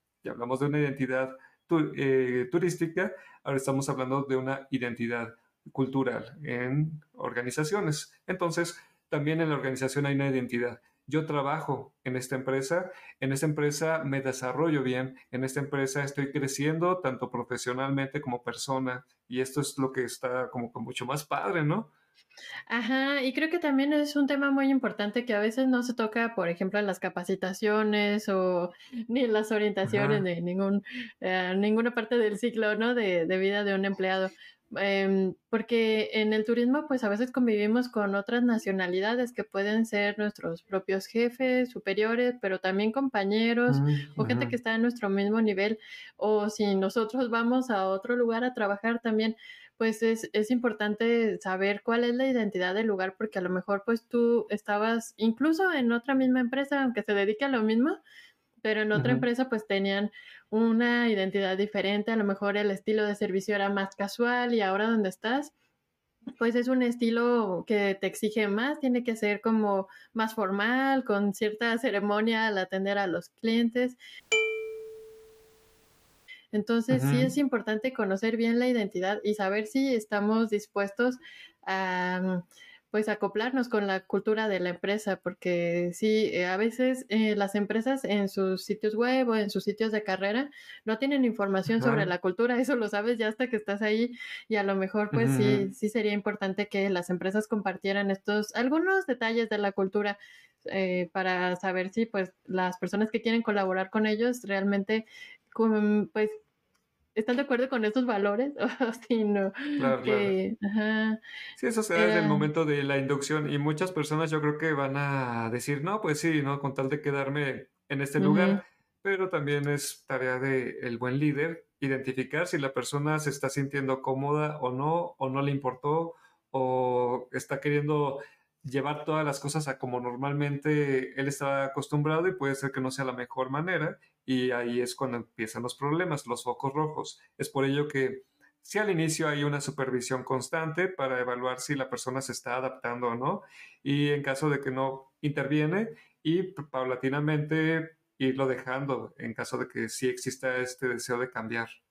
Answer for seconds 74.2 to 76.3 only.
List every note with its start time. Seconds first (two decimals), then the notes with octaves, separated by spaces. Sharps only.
74.32 A4 D7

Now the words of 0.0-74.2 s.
Ya hablamos de una identidad eh, turística, ahora estamos hablando de una identidad cultural en organizaciones. Entonces, también en la organización hay una identidad yo trabajo en esta empresa, en esta empresa me desarrollo bien, en esta empresa estoy creciendo tanto profesionalmente como persona y esto es lo que está como que mucho más padre, ¿no? Ajá, y creo que también es un tema muy importante que a veces no se toca, por ejemplo, en las capacitaciones o ni en las orientaciones de ningún, eh, ninguna parte del ciclo, ¿no? De, de vida de un empleado. Em, porque en el turismo pues a veces convivimos con otras nacionalidades que pueden ser nuestros propios jefes, superiores, pero también compañeros mm, o gente que está en nuestro mismo nivel o si nosotros vamos a otro lugar a trabajar también pues es, es importante saber cuál es la identidad del lugar porque a lo mejor pues tú estabas incluso en otra misma empresa aunque se dedique a lo mismo pero en otra empresa pues tenían una identidad diferente, a lo mejor el estilo de servicio era más casual y ahora donde estás, pues es un estilo que te exige más, tiene que ser como más formal, con cierta ceremonia al atender a los clientes.